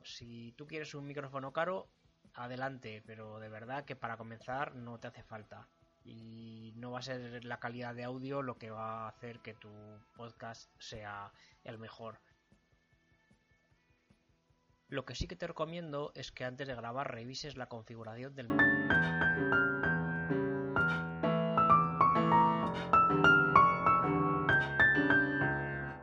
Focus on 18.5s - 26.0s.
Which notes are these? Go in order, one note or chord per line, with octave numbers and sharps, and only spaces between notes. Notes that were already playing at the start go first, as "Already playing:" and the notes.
Already playing: G2 D3 A3 C#4
A6
E2 G6
G6
C#3 G3
F6
E2 G6
C#3 G3
E2 F6
E3 A3 E4
E6
E2 D6
C#6
E3 A3 E4
A#5
F1
E6
E2 D3 G3
F6
F1 C#6
E6
E2 D3 G3
C#2 G6
A6
C#3 G3 D4
G6
C#2